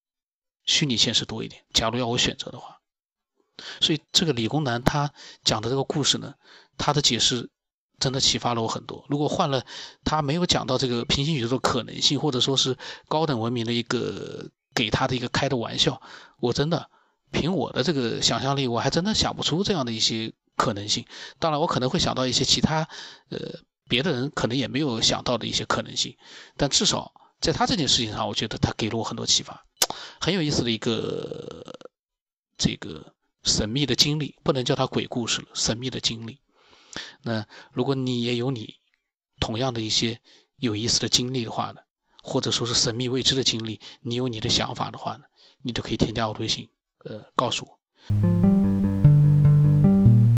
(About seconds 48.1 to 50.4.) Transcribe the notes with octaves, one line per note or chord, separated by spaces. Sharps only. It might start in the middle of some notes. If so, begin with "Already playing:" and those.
Already playing: G#2
F3
G3
G2
G2
D3
G2
D3
G2
G3
A#2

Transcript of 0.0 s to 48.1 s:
虚拟现实多一点。假如要我选择的话，所以这个理工男他讲的这个故事呢，他的解释真的启发了我很多。如果换了他没有讲到这个平行宇宙的可能性，或者说是高等文明的一个给他的一个开的玩笑，我真的凭我的这个想象力，我还真的想不出这样的一些可能性。当然，我可能会想到一些其他呃别的人可能也没有想到的一些可能性，但至少在他这件事情上，我觉得他给了我很多启发。很有意思的一个这个神秘的经历，不能叫它鬼故事了。神秘的经历。那如果你也有你同样的一些有意思的经历的话呢，或者说是神秘未知的经历，你有你的想法的话呢，你都可以添加我微信，呃，告诉我，